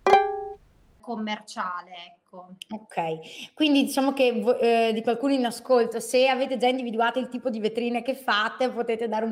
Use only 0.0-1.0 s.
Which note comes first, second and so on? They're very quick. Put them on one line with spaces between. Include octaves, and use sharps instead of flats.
G4 G#4 G5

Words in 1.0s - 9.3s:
commerciale. Ecco. Ok, quindi diciamo che eh, di qualcuno in ascolto, se avete già individuato il tipo di vetrine che fate, potete dare un